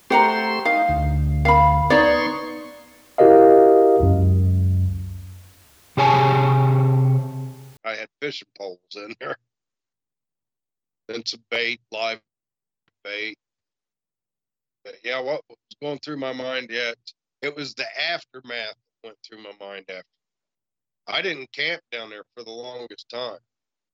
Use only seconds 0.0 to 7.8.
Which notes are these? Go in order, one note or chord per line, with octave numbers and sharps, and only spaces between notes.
A3 G4 C5 F#5 A#5 C6
D#4 F5
D2
F5 B5
B3 D#4 C#5 D5 C6 C#6
E4 F#4 G4 A#4 D#5 F5
C#2 F#2
C3 G4 G#4 C#5 G#5 A5